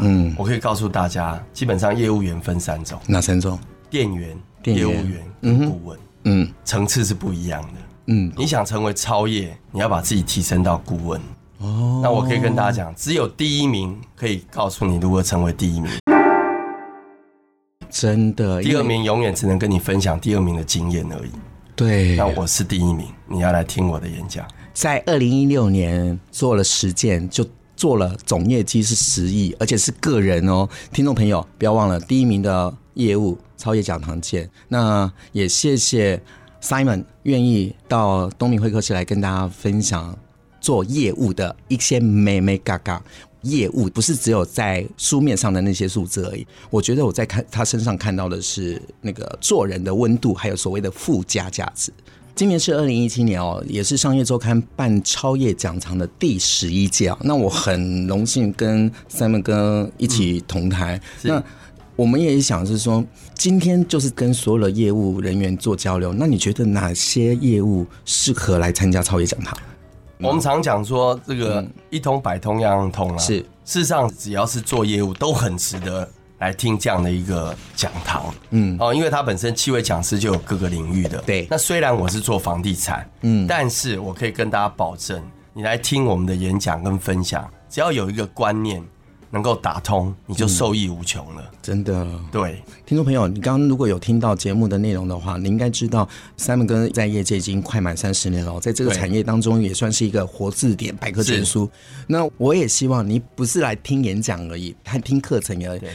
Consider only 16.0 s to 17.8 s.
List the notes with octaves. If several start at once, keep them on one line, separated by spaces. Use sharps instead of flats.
D4 D#4 F4 G4